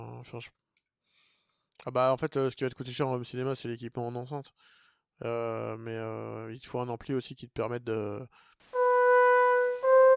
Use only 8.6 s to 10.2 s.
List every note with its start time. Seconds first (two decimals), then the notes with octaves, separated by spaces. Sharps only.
8.75 B4
9.84 C5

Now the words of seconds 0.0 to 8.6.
enfin je- ah bah en fait euh, ce qui va te coûter cher en home cinéma c'est l'équipement en enceinte, Euh, mais euh, il te faut un ampli aussi qui te permette de